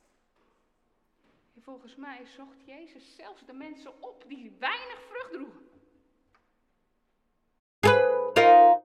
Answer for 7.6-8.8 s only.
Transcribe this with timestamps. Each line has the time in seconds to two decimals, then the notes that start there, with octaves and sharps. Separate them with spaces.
7.83 G#4 A4 B4
8.36 D#4 F4 A#4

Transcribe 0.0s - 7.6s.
volgens mij zocht Jezus zelfs de mensen op die weinig vrucht droegen.